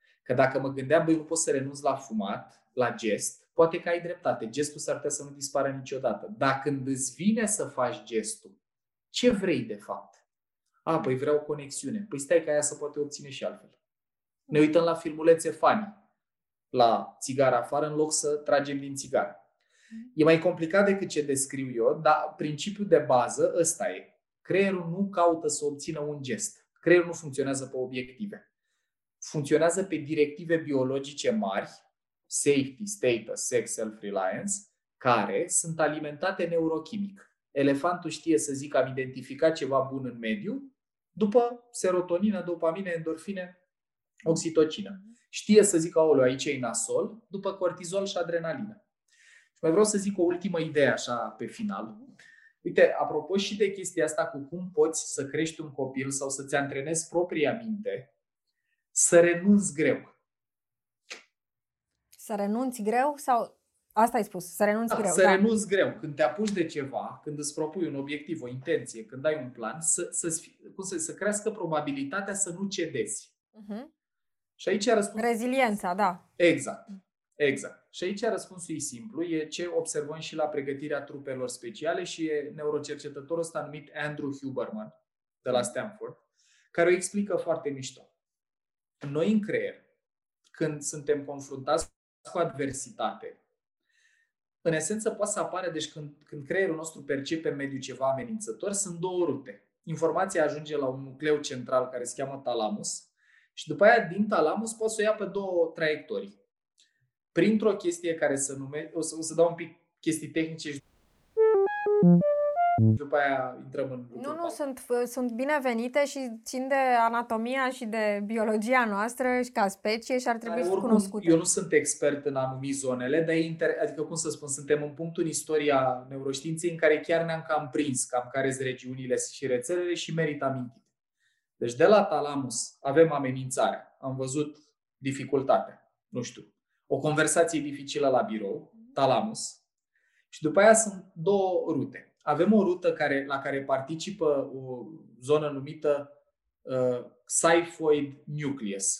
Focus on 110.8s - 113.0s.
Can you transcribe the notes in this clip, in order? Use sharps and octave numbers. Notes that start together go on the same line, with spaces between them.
A4
G4
G#5
G#4
F3
D5
D5
F5
A2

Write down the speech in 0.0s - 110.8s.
Că dacă mă gândeam, băi, nu pot să renunț la fumat, la gest, poate că ai dreptate. Gestul s-ar putea să nu dispară niciodată. Dar când îți vine să faci gestul, ce vrei de fapt? A, păi vreau conexiune. Păi stai că aia să poate obține și altfel. Ne uităm la filmulețe fani, la țigara afară, în loc să tragem din țigară. E mai complicat decât ce descriu eu, dar principiul de bază ăsta e. Creierul nu caută să obțină un gest. Creierul nu funcționează pe obiective. Funcționează pe directive biologice mari, safety, status, sex, self-reliance, care sunt alimentate neurochimic. Elefantul știe să zic am identificat ceva bun în mediu, după serotonină, dopamine, endorfine, oxitocină. Știe să zic, aoleu, aici e nasol, după cortizol și adrenalină. Și mai vreau să zic o ultimă idee așa pe final. Uite, apropo și de chestia asta cu cum poți să crești un copil sau să-ți antrenezi propria minte, să renunți greu. Să renunți greu sau Asta ai spus, să renunți da, greu. Să da. renunți greu. Când te apuci de ceva, când îți propui un obiectiv, o intenție, când ai un plan, să, să, cum să, să crească probabilitatea să nu cedezi. Uh-huh. Și aici răspunsul... Reziliența, da. Exact. Exact. Și aici răspunsul e simplu, e ce observăm și la pregătirea trupelor speciale și e neurocercetătorul ăsta numit Andrew Huberman de la Stanford, care o explică foarte mișto. Noi în creier, când suntem confruntați cu adversitate, în esență poate să apară, deci când, când creierul nostru percepe mediul ceva amenințător, sunt două rute. Informația ajunge la un nucleu central care se cheamă talamus și după aia din talamus poți să o ia pe două traiectorii. Printr-o chestie care se numește, o să, o să dau un pic chestii tehnice și